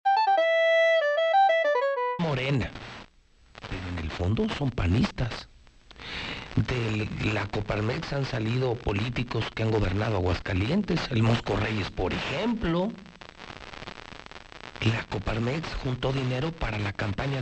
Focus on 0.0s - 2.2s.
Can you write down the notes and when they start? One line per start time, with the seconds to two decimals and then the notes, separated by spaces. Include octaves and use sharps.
0.05 G5
0.16 A5
0.27 G5
0.37 E5
1.01 D5
1.17 E5
1.33 G5
1.49 E5
1.64 D5
1.75 B4
1.81 C#5
1.97 B4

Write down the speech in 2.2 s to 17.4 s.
Morena. Pero en el fondo son panistas. De la Coparmex han salido políticos que han gobernado Aguascalientes, el Mosco Reyes, por ejemplo. La Coparmex juntó dinero para la campaña